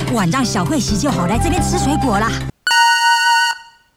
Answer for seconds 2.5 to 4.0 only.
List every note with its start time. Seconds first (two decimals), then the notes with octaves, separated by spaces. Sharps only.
2.67 A#5 F#6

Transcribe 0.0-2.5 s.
晚上小慧洗就好，来这边吃水果啦。